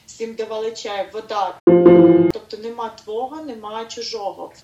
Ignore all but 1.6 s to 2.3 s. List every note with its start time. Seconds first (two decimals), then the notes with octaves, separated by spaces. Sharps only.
1.67 F3
1.86 F3
1.95 E3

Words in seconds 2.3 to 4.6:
Тобто нема твого, нема чужого.